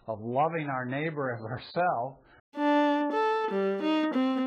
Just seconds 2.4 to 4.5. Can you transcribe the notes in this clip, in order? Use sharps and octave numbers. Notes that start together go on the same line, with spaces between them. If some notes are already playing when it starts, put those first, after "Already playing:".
D4
A4
G3
D#4
C4